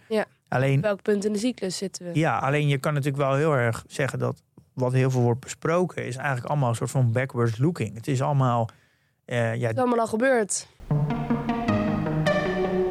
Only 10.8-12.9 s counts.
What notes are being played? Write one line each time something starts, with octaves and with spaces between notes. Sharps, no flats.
D3
A#3
A#3
A#3
G#2 D#5
D#3
D#3
F#3 D5
F#3
F#3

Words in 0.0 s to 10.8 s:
Ja. Alleen, Op welk punt in de cyclus zitten we? ja, alleen je kan natuurlijk wel heel erg zeggen dat wat heel veel wordt besproken is eigenlijk allemaal een soort van backwards looking. Het is allemaal, eh, ja, Het is allemaal al gebeurd.